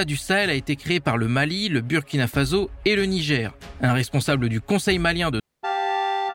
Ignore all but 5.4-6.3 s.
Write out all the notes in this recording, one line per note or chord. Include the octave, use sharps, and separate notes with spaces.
G4 F5 A5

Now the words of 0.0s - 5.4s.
du Sahel a été créée par le Mali, le Burkina Faso et le Niger. Un responsable du Conseil malien de